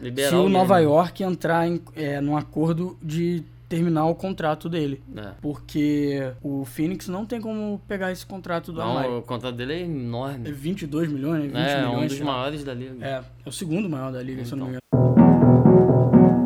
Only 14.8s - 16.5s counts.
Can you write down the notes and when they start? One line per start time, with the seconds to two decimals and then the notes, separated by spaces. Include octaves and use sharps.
14.93 E1
15.17 E2 B2 F#3
15.41 E1
15.65 E2 B2 F#3
15.88 E1
16.13 E2 B2 F#3